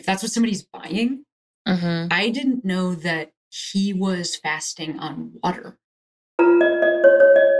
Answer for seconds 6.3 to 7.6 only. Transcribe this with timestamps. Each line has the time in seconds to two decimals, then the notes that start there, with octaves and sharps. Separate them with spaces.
6.39 F4 B4 A#5
6.61 D#5
6.82 D#5
7.04 C#5
7.20 C#5
7.36 D#5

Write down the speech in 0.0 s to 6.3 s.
if that's what somebody's buying Mhm. I didn't know that he was fasting on water.